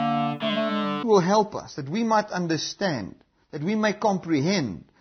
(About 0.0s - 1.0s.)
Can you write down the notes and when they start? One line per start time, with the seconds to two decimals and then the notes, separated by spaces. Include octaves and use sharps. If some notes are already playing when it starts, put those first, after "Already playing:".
Already playing: D3 A#3
0.41 D3 A3
0.50 G#3
0.56 A3
0.69 G#3
0.84 G3